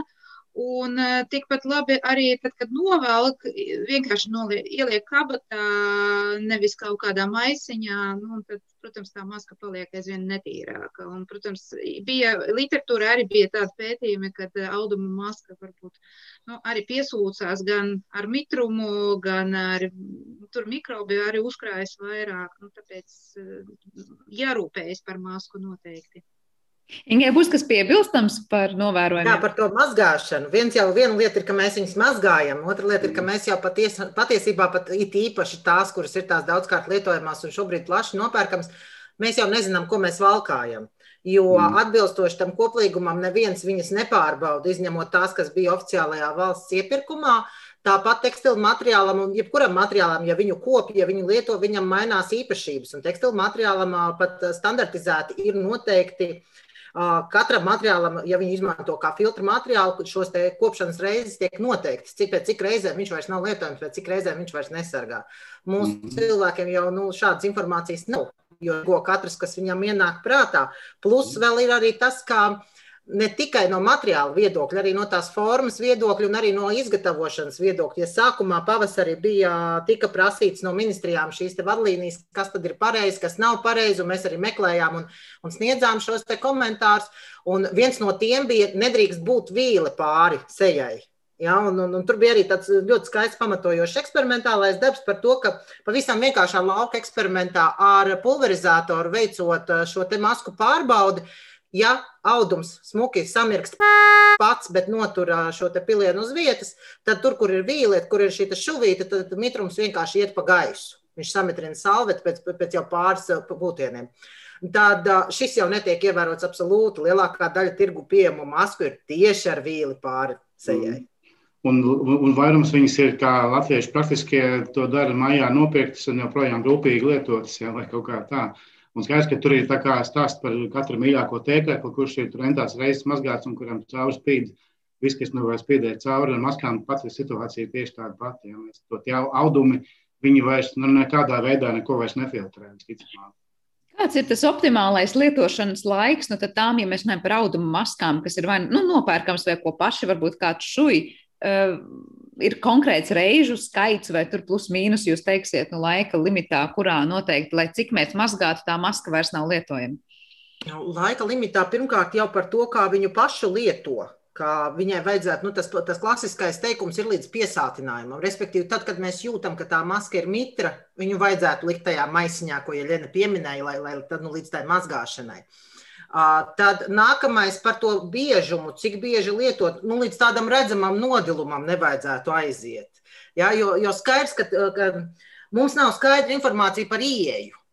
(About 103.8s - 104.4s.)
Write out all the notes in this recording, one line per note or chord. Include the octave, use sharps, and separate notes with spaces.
G#4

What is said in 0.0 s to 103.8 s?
Uh, Un uh, tikpat labi arī tad, kad novelk, vienkārši noliek, ieliek kabatā, nevis kaut kādā maisiņā, nu, tad, protams, tā maska paliek aizvien netīrāka. Un, protams, bija literatūra arī bija tāda pētījumi, kad auduma maska varbūt nu, arī piesūcās gan ar mitrumu, gan ar tur mikrobi arī uzkrājas vairāk. Nu, tāpēc jārūpējas par masku noteikti. Ingai, būs kas piebilstams par novērojumiem? Jā, par to mazgāšanu. Viens jau viena lieta ir, ka mēs viņus mazgājam, otra lieta ir, ka mēs jau paties, patiesībā pat it īpaši tās, kuras ir tās daudzkārt lietojamās un šobrīd plaši nopērkams, mēs jau nezinām, ko mēs valkājam. Jo mm. atbilstoši tam koplīgumam neviens viņas nepārbauda, izņemot tās, kas bija oficiālajā valsts iepirkumā. Tāpat tekstilu materiālam, un jebkuram materiālam, ja viņu kopja, ja viņu lieto, viņam mainās īpašības. Un tekstilu materiālam pat standartizēti ir noteikti uh, Katram materiālam, ja viņi izmanto kā filtra materiālu, šos kopšanas reizes tiek noteiktas, cik pēc cik reizēm viņš vairs nav lietojams, pēc cik reizēm viņš vairs nesargā. Mūsu mm -hmm. cilvēkiem jau nu, šādas informācijas nav, jo katrs, kas viņam ienāk prātā, plus vēl ir arī tas, kā ne tikai no materiāla viedokļa, arī no tās formas viedokļa un arī no izgatavošanas viedokļa. Ja sākumā pavasarī bija tika prasīts no ministrijām šīs vadlīnijas, kas tad ir pareizi, kas nav pareizi, un mēs arī meklējām un, un sniedzām šos komentārus. Un viens no tiem bija, nedrīkst būt vīle pāri sejai. Ja, un, un, un tur bija arī tāds ļoti skaists pamatojošs eksperimentālais darbs par to, ka pavisam vienkāršā lauka eksperimentā ar pulverizatoru veicot šo masku pārbaudi, uh, Ja audums smuki samirkst